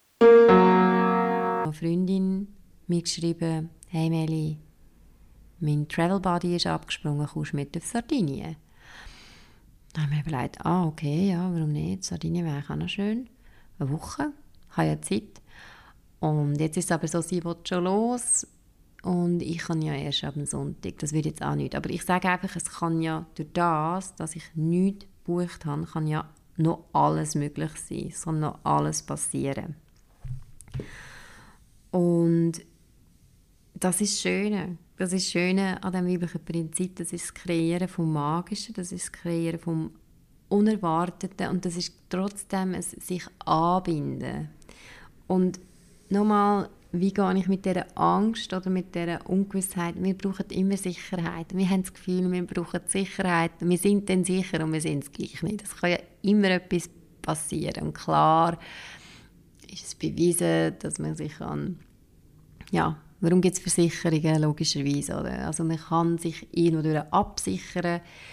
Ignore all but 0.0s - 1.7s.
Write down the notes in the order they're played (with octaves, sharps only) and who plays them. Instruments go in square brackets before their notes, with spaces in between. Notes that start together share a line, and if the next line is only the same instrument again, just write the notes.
[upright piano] A#3
F#3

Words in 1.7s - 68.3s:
eine Freundin mir geschrieben, «Hey Meli, mein Travel Buddy ist abgesprungen, kommst du mit auf Sardinien?» Dann habe ich mir überlegt, ah, okay, ja, warum nicht? Sardinien wäre auch noch schön. Eine Woche, habe ja Zeit. Und jetzt ist es aber so, sie will schon los und ich kann ja erst dem Sonntag. Das wird jetzt auch nicht. Aber ich sage einfach, es kann ja durch das, dass ich nichts gebucht habe, kann ja noch alles möglich sein. Es kann noch alles passieren. Und das ist das Schöne. Das ist das Schöne an dem weiblichen Prinzip. Das ist das Kreieren vom Magischen, das ist das Kreieren vom Unerwarteten und das ist trotzdem ein sich anbinden. Und nochmal wie gehe ich mit dieser Angst oder mit dieser Ungewissheit? Wir brauchen immer Sicherheit. Wir haben das Gefühl, wir brauchen Sicherheit. Wir sind dann sicher und wir sind es gleich nicht. Es kann ja immer etwas passieren. Und klar ist es bewiesen, dass man sich an ja, warum gibt es Versicherungen? Logischerweise, oder? Also man kann sich irgendwo absichern.